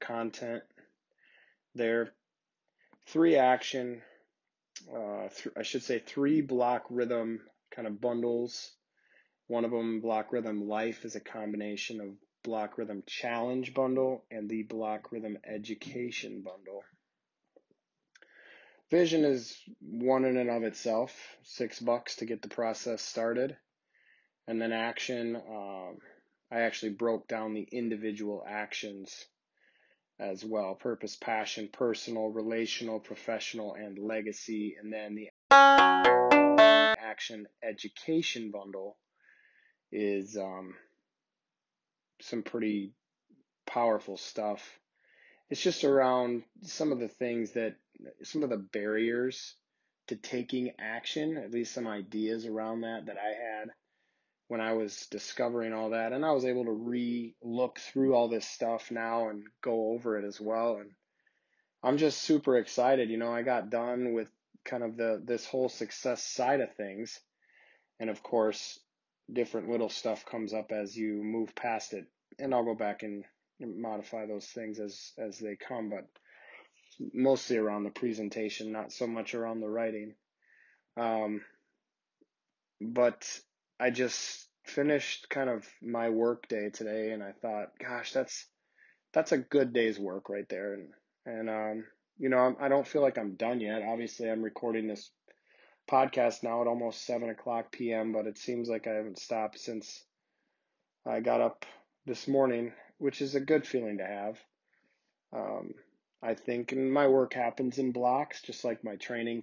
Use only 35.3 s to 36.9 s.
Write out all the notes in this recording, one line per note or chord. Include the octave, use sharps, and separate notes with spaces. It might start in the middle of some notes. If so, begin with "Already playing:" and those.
C#4
F#3
B2
D4
A3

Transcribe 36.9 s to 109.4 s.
action education bundle is um, some pretty powerful stuff. it's just around some of the things that, some of the barriers to taking action, at least some ideas around that that I had when I was discovering all that. And I was able to re look through all this stuff now and go over it as well. And I'm just super excited. You know, I got done with kind of the, this whole success side of things. And of course, different little stuff comes up as you move past it. And I'll go back and modify those things as, as they come, but mostly around the presentation, not so much around the writing. Um, but I just finished kind of my work day today and I thought, gosh, that's, that's a good day's work right there. And, and, um, you know, I don't feel like I'm done yet. Obviously, I'm recording this podcast now at almost seven o'clock p.m., but it seems like I haven't stopped since I got up this morning, which is a good feeling to have. Um, I think and my work happens in blocks, just like my training